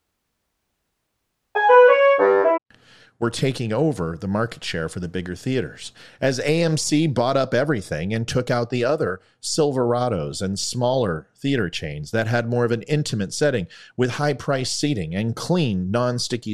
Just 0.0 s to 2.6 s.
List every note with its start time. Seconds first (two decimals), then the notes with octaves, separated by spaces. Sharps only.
1.55 G#5
1.69 B4
1.88 C#5
2.19 G2
2.43 E4